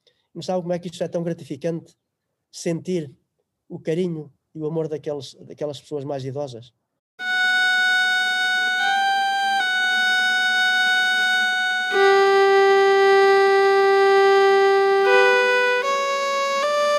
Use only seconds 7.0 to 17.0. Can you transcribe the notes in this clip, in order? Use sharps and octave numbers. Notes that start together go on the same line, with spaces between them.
F#5
G5
F#5
G4
B4
C#5
D5